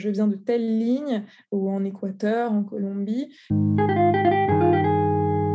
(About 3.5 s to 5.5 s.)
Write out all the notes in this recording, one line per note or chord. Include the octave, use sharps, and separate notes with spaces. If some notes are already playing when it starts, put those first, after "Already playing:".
Already playing: G#2 D#3
G#4
G4
F4
G4
F4
G4
G2 D#3 G#4
F4
G4
G#4